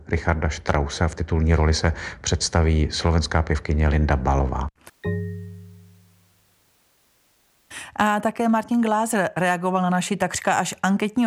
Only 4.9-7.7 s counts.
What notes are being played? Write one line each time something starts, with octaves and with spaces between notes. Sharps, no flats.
G2 F3 G#4 A#6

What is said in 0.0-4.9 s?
Richarda Strause a v titulní roli se představí slovenská pěvkyně Linda Balová.